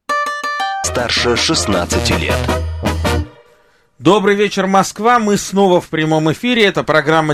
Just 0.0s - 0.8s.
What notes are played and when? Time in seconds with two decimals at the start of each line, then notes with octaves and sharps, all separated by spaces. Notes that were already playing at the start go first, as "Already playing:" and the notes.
0.09 D5
0.26 D5
0.43 D5
0.60 G5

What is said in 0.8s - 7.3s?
старше 16 лет. Добрый вечер, Москва. Мы снова в прямом эфире. Это программа